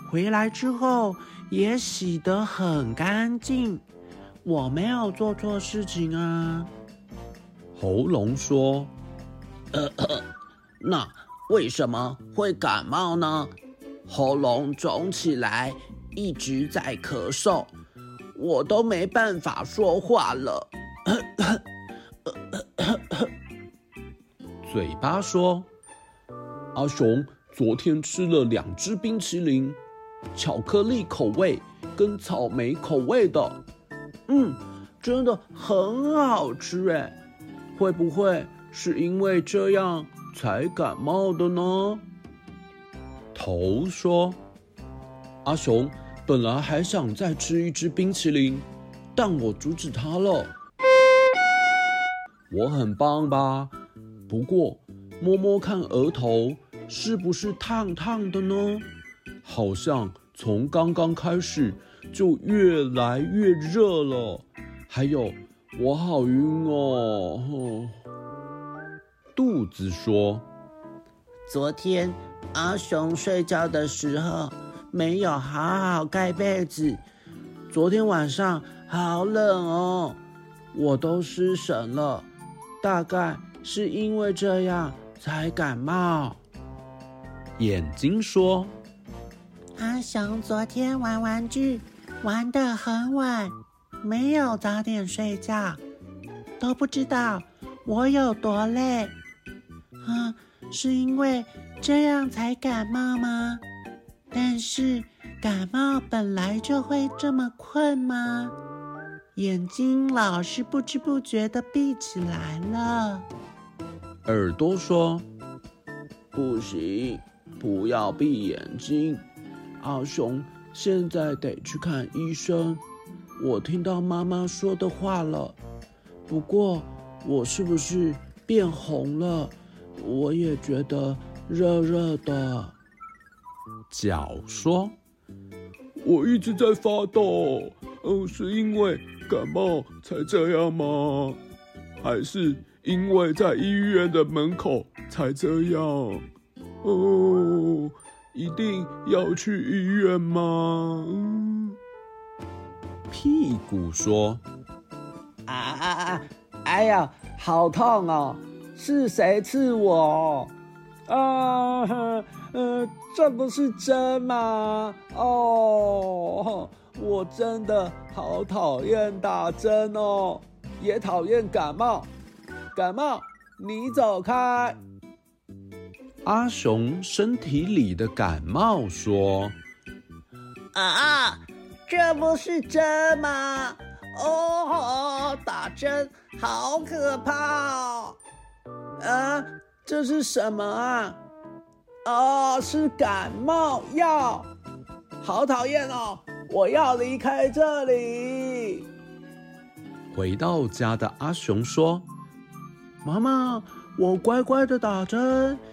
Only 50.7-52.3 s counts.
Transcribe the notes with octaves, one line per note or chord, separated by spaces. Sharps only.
C5
F#5